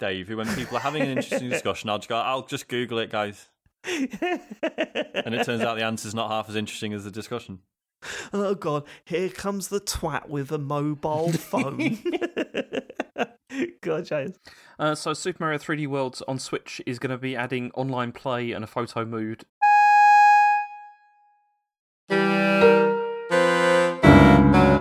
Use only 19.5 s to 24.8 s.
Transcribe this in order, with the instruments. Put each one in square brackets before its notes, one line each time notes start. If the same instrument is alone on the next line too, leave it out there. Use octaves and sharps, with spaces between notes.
[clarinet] G#5
[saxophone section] E3 G3
[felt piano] A#4
[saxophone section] F3 C4 B4
[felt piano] G1 C#2 [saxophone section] F#3 A#3 E4
[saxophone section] F#3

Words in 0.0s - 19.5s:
Dave, who when people are having an interesting discussion, I'll just go, I'll just Google it, guys. and it turns out the answer's not half as interesting as the discussion. Oh god, here comes the twat with a mobile phone. God, James. Uh, so Super Mario 3D Worlds on Switch is going to be adding online play and a photo mood.